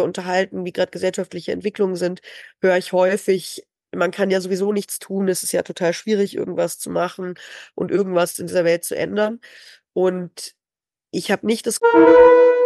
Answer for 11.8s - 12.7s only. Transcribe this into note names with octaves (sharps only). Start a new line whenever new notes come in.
A#4
E4
B4
B4